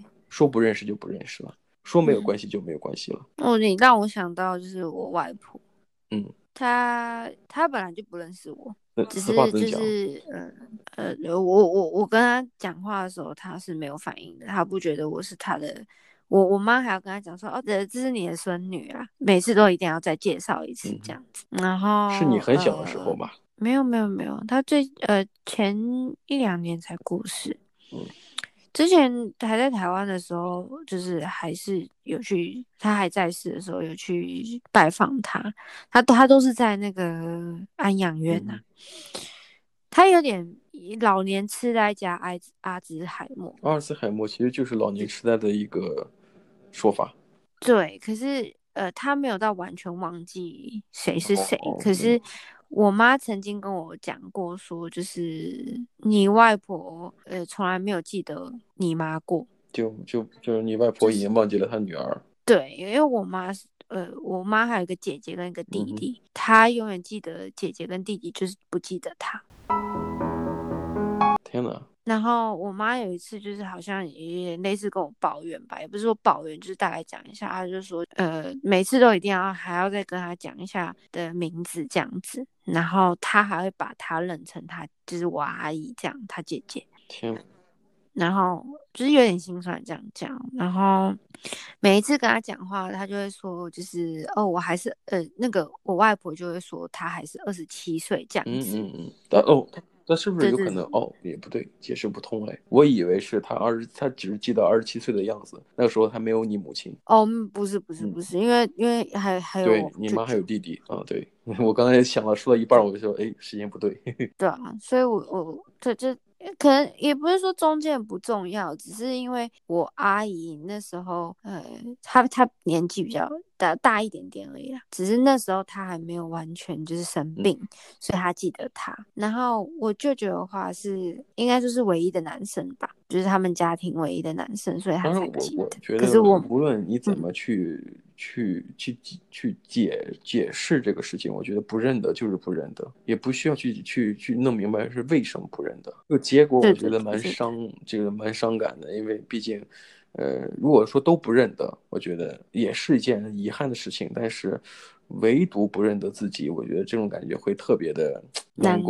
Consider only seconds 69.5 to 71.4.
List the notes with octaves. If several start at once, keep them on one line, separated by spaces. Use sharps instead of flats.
G#3 B5 E6
E2
E2
E2
E2
G#3
G#5 C#6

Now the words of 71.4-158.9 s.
天哪！然后我妈有一次就是好像也类似跟我抱怨吧，也不是说抱怨，就是大概讲一下，她就说，呃，每次都一定要还要再跟她讲一下的名字这样子，然后她还会把她认成她就是我阿姨这样，她姐姐。天。然后就是有点心酸这样讲，然后每一次跟她讲话，她就会说，就是哦，我还是呃那个我外婆就会说她还是二十七岁这样子。嗯嗯嗯。但哦。那是不是有可能？哦，也不对，解释不通哎。我以为是他二十，他只是记得二十七岁的样子，那个时候还没有你母亲。哦，不是不是不是，嗯、因为因为还还有对你妈还有弟弟啊。对，我刚才想了，说到一半我就说，哎，时间不对。对啊，所以我我这这。可能也不是说中间不重要，只是因为我阿姨那时候，呃，她她年纪比较大大一点点而已啦。只是那时候他还没有完全就是生病，嗯、所以他记得他。然后我舅舅的话是应该就是唯一的男生吧，就是他们家庭唯一的男生，所以他才记得。我我觉得，可是我无论你怎么去。嗯去去去解解释这个事情，我觉得不认得就是不认得，也不需要去去去弄明白是为什么不认得。这个结果我觉得蛮伤，这个蛮伤感的，因为毕竟，呃，如果说都不认得，我觉得也是一件遗憾的事情。但是，唯独不认得自己，我觉得这种感觉会特别的难过。